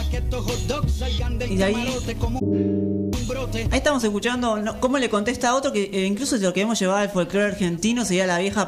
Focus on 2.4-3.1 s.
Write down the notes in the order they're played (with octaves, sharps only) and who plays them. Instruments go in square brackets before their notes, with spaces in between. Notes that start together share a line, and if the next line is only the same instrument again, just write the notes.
[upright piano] G2 D#3 G#3